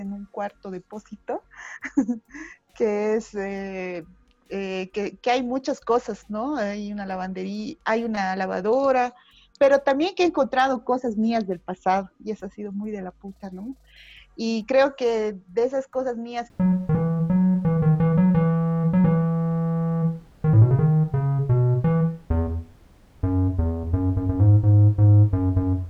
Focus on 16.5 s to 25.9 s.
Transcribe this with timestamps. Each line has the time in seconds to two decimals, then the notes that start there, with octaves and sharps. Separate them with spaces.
16.60 F#3
16.89 D#3
16.95 E3
17.30 F#3
17.65 E3
17.82 D#3
18.00 E3
18.17 F#3
18.34 E3
18.93 F#3
19.04 E3
20.44 D#3
20.53 A2
20.61 B2
20.71 C#3
20.79 D#3
21.14 C#3
21.49 B2
21.84 E3
22.30 E2
23.23 F#2
23.59 E2
23.93 F#2
24.17 F#2
24.29 F#2
24.40 G#2
24.63 G#2
24.98 G#2
25.33 F#2
25.56 F#2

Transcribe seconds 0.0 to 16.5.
en un cuarto depósito, que es eh, eh, que, hay muchas cosas, ¿no? Hay una lavandería, hay una lavadora, pero también que he encontrado cosas mías del pasado y eso ha sido muy de la puta, ¿no? Y creo que de esas cosas mías